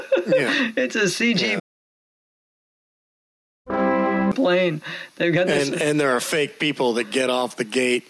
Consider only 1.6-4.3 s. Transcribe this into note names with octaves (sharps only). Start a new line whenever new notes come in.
G3 C4 E4